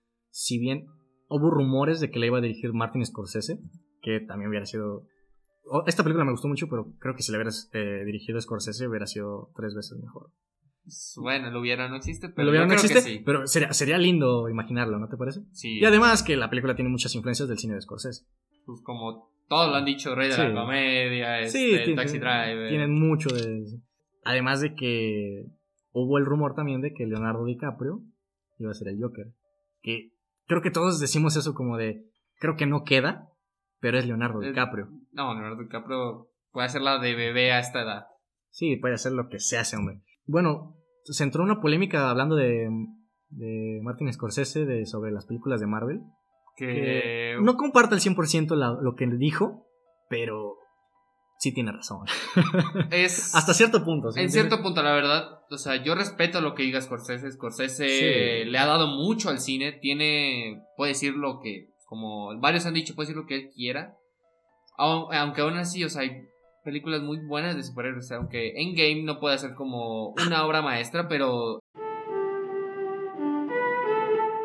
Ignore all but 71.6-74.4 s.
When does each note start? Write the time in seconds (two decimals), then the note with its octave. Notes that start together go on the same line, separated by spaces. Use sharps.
71.77 A4
72.11 G4
72.47 G4
73.17 D4
73.51 B4
73.86 A4